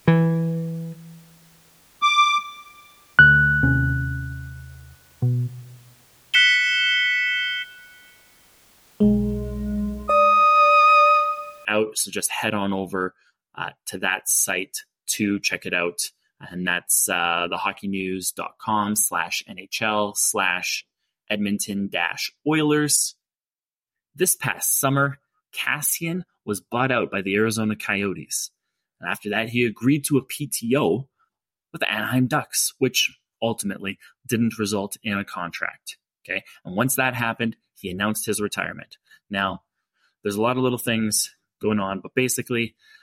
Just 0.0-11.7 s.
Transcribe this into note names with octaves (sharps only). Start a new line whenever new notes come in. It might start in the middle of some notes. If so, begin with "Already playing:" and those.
E3
D6
D2 F#6
D#2 C3 C#4
B2
F#6 B6 C#7 E7 G7
B1 G#3
D5 D#6